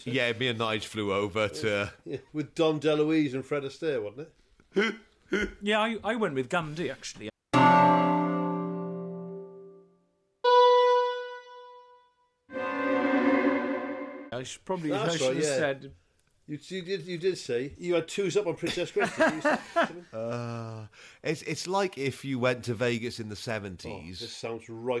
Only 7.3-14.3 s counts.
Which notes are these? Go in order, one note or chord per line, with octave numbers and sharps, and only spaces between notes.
C3 F3 D4 C#5
B4
B3 C#4 D4 F#4 C5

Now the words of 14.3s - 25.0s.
I should probably I should right, have yeah. said You, you did. You did say you had twos up on Princess Grace. Uh, it's it's like if you went to Vegas in the Oh, seventies, this sounds right.